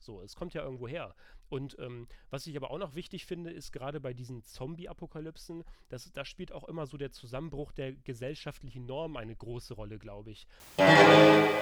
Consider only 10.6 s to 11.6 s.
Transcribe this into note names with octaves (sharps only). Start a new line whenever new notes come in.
F#2
D#3
G2
G#2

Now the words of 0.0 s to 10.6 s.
So, es kommt ja irgendwo her. Und ähm, was ich aber auch noch wichtig finde, ist gerade bei diesen Zombie-Apokalypsen, da spielt auch immer so der Zusammenbruch der gesellschaftlichen Norm eine große Rolle, glaube ich.